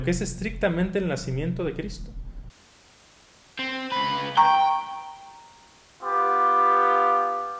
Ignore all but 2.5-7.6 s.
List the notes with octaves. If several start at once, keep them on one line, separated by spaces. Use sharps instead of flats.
C4
C#2 B4
G5 A#5 C#6
B3 F4 G4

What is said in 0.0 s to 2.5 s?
que es estrictamente el nacimiento de Cristo.